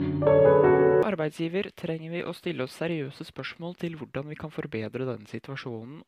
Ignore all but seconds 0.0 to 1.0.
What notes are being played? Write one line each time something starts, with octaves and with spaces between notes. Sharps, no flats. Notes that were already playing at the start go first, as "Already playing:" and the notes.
Already playing: F#2 D3 F#3
D5
A4 C#5
G#4 B4
F#4 A4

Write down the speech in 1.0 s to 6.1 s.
arbeidsgiver trenger vi å stille oss seriøse spørsmål til hvordan vi kan forbedre denne situasjonen